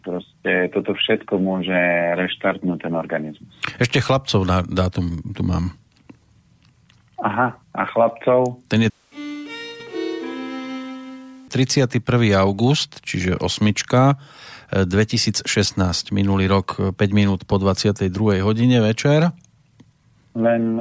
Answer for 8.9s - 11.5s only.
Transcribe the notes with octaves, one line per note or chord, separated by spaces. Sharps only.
D4
A#4
E4 F#4 A4 A#4
C4 B5 G#6 D7